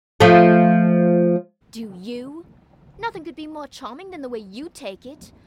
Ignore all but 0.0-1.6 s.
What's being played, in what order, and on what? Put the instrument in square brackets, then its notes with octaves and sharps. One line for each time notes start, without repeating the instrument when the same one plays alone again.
[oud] F3 A3